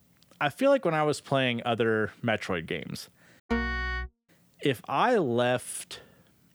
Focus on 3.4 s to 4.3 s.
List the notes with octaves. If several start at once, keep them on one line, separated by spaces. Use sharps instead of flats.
B1 A#3 F#4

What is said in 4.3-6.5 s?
if I left